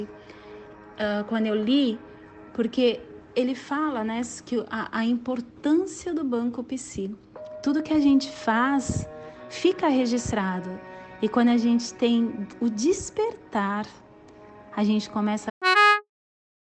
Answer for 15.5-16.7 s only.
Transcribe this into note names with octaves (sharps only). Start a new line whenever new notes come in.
F#4
G#4